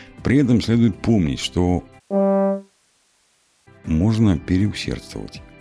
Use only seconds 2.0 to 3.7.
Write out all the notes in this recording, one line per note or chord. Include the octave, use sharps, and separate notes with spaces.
G3